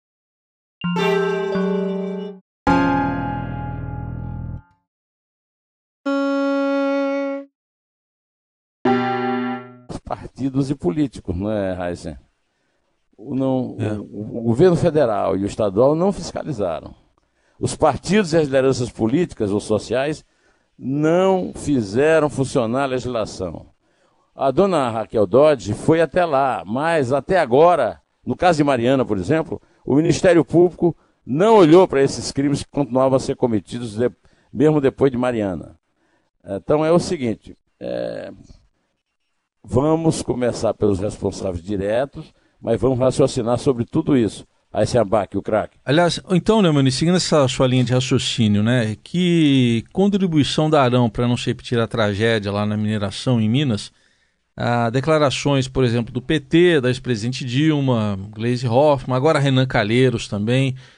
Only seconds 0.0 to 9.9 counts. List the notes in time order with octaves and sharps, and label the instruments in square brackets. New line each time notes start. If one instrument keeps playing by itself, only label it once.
[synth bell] F3 F7
[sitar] G#3 G4 A4
[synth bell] F#3 D5
[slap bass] E1 G#2 C3 [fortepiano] F3 [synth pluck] C#4 F5 [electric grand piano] G#5
[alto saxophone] C#4
[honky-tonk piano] B2 G4